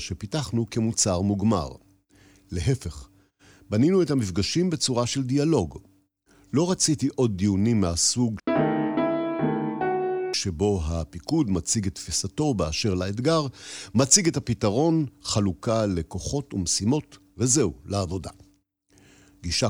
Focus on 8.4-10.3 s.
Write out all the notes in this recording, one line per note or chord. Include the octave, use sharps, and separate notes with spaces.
E4
D#3 A3 D#4
E4
D#3 A3
F#4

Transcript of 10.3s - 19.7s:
שבו הפיקוד מציג את תפיסתו באשר לאתגר, מציג את הפתרון, חלוקה לכוחות ומשימות, וזהו, לעבודה. גישה